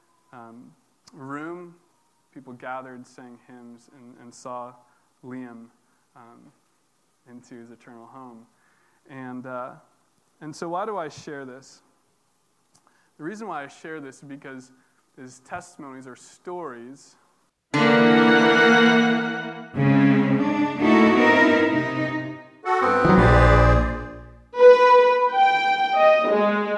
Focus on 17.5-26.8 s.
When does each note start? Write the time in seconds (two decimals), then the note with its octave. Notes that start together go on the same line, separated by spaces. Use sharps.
17.74 D3 E3 A#3 D4 F#5
19.77 C#3 G#3 C4
20.37 G#3 D4
20.80 A3 A#3 D#4 E4 F#4 A4
21.15 B3 C4 D#4 E4 A#4
21.70 C3 D#4
22.65 F#4 A4 F#5
22.81 G2 B3 C4
23.05 G#2 E3 F#3
23.18 A#1 G4 G#4 B4 C5 D5
24.59 B4
25.31 G5
25.96 D#5
26.30 G#3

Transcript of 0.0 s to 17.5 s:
um, room. People gathered, sang hymns, and, and saw Liam um, into his eternal home. And, uh, and so, why do I share this? The reason why I share this is because his testimonies or stories